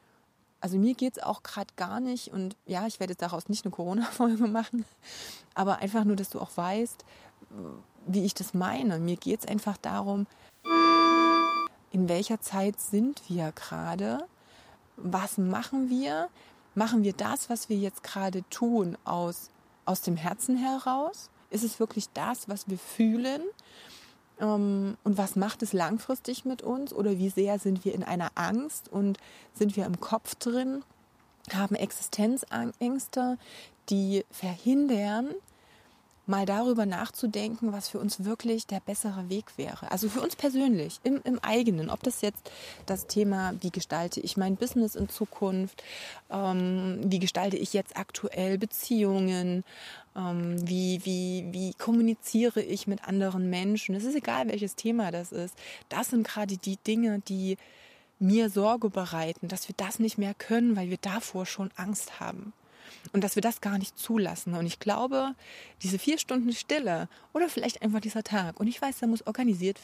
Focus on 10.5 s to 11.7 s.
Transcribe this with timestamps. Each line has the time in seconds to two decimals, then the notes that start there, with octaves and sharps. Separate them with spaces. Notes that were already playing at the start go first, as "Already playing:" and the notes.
10.68 E4 D6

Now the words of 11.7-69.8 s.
in welcher Zeit sind wir gerade, was machen wir, machen wir das, was wir jetzt gerade tun, aus, aus dem Herzen heraus? Ist es wirklich das, was wir fühlen? Ähm, und was macht es langfristig mit uns? Oder wie sehr sind wir in einer Angst und sind wir im Kopf drin, haben Existenzängste, die verhindern, mal darüber nachzudenken, was für uns wirklich der bessere Weg wäre. Also für uns persönlich, im, im eigenen. Ob das jetzt das Thema, wie gestalte ich mein Business in Zukunft, ähm, wie gestalte ich jetzt aktuell Beziehungen, ähm, wie, wie, wie kommuniziere ich mit anderen Menschen. Es ist egal, welches Thema das ist. Das sind gerade die Dinge, die mir Sorge bereiten, dass wir das nicht mehr können, weil wir davor schon Angst haben und dass wir das gar nicht zulassen. Und ich glaube, diese vier Stunden Stille oder vielleicht einfach dieser Tag, und ich weiß, da muss organisiert